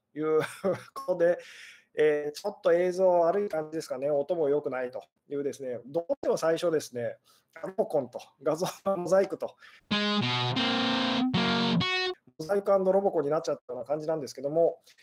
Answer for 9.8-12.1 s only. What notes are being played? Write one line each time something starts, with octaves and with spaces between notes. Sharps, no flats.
G#3
B2
A#3 C4
F#3 A#3
F#4